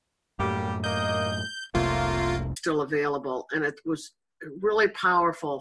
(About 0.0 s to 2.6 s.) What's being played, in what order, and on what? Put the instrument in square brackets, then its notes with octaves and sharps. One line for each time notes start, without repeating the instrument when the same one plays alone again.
[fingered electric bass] F#2 A2 [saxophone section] G3 A#3 G4
[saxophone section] A#3 D#5 [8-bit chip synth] G6
[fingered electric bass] F1 C2 C3 [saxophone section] F#3 A3 A#3 [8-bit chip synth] F4